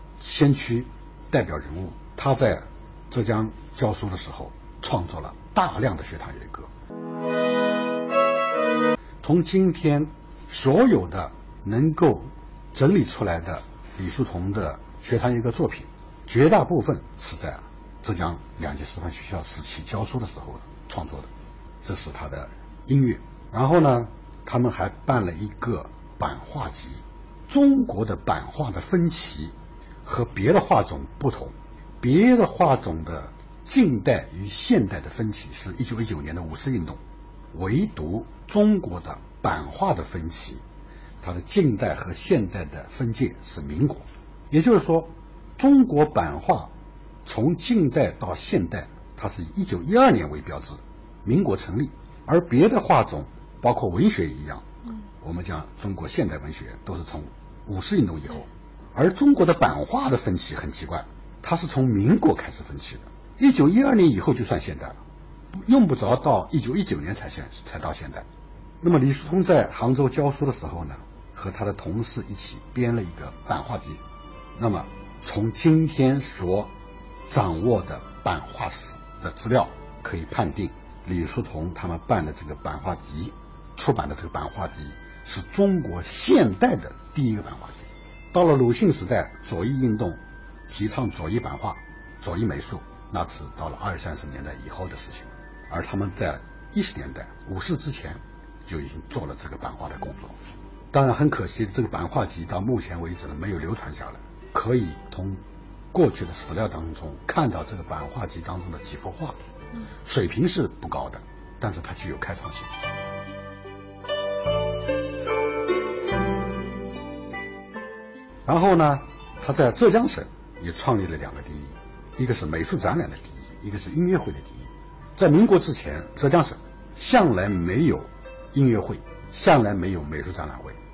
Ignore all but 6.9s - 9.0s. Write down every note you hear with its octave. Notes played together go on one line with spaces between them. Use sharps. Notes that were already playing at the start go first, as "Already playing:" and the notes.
Already playing: E3 G#3 B3
B4 D#5
C#5 E5
D#3 A#3 D#4 B4 D#5